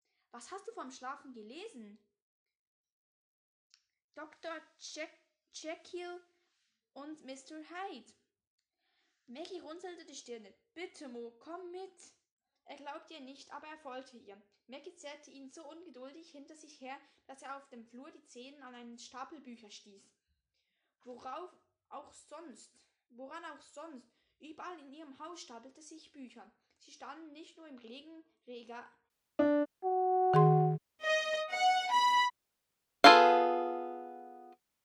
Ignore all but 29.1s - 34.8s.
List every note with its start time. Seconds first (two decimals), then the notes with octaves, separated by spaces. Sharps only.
29.39 D4
29.84 F#4
30.34 D#3 G#4 C6
31.03 D#5
31.51 F#5
31.91 B5
33.04 B3 F4 G#4 A4 F5